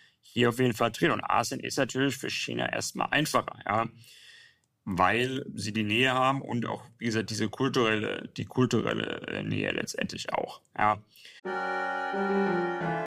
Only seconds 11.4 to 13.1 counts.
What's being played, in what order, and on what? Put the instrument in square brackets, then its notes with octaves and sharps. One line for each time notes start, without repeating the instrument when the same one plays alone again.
[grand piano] F#3 [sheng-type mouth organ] C#4 F#4 A#4 D5 G5
[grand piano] G3 [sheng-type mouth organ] C#4 F#4 A#4 D5 G5
[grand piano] G3
F3
[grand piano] E3 [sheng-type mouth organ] D4 F4 A4 C5 E5